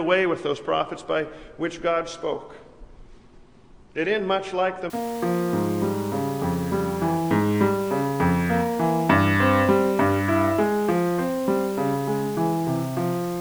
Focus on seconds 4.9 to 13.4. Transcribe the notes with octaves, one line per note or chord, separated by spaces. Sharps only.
A#3
F3
G#2
G3
C#3
F2
G3
E3
G#2
G3
C#3
F2
A#3
E3
G2
C4
G3
G2
E4
G#3
F3
C4
G3
C#3
G#3
E3
C3
F3